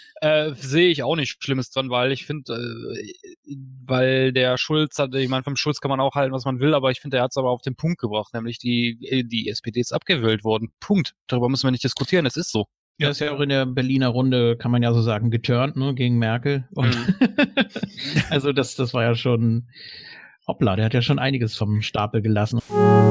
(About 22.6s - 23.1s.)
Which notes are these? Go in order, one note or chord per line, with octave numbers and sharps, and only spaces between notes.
A2 F#3 G#4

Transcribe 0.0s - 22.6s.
Äh, sehe ich auch nicht Schlimmes dran, weil ich finde, äh, weil der Schulz hat, ich meine, vom Schulz kann man auch halten, was man will, aber ich finde, er hat es aber auf den Punkt gebracht, nämlich die, die SPD ist abgewählt worden. Punkt. Darüber müssen wir nicht diskutieren, es ist so. Ja, ist ja auch in der Berliner Runde, kann man ja so sagen, geturnt, ne, gegen Merkel. Und also das, das war ja schon, hoppla, der hat ja schon einiges vom Stapel gelassen.